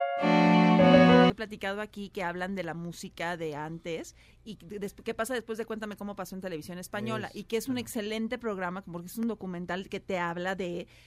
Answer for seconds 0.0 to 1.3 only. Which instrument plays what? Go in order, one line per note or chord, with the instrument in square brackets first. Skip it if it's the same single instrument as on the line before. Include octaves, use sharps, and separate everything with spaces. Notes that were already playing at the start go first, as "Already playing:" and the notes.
Already playing: [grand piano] C#5 F5
[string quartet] F3 A3 D4 F#4
[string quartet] F3 B3 F#4 [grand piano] C#5
[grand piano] C#5
B4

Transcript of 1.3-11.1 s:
he platicado aquí, que hablan de la música de antes y qué pasa después de Cuéntame cómo pasó en televisión española. Es- y que es un excelente programa, porque es un documental que te habla de